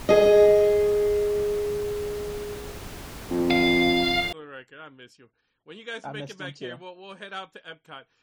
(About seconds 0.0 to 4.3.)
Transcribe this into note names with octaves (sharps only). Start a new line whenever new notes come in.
G#4 D#5
F2
F5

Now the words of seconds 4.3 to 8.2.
the record, I miss you. When you guys I make it back here, we'll we'll head out to Epcot